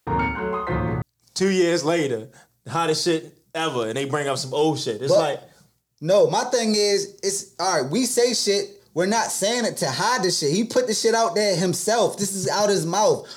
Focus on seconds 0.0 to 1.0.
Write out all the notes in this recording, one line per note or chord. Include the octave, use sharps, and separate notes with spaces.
D1 D#2 A#3 C4 A#5
F6 C#7
F#3 A3 C6 F#6
C6 D#6
A1 D#2 F#3 F4 C5 B6
E1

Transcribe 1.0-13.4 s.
two years later, the hottest shit ever, and they bring up some old shit. It's But- like. No, my thing is, it's all right. We say shit. We're not saying it to hide the shit. He put the shit out there himself. This is out his mouth.